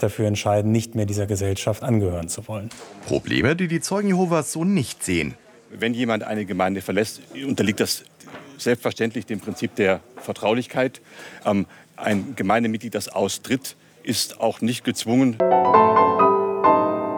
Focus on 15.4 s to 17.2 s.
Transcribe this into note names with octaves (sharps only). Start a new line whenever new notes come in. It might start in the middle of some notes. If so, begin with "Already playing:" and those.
Already playing: F#3 C5 E5
F#5 A5
B5
A3 A5 C6
A5 C6
G3 B5 D#6
D#4 A5 C6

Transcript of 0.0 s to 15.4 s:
dafür entscheiden, nicht mehr dieser Gesellschaft angehören zu wollen. Probleme, die die Zeugen Jehovas so nicht sehen. Wenn jemand eine Gemeinde verlässt, unterliegt das selbstverständlich dem Prinzip der Vertraulichkeit. Ähm, ein Gemeindemitglied, das austritt, ist auch nicht gezwungen,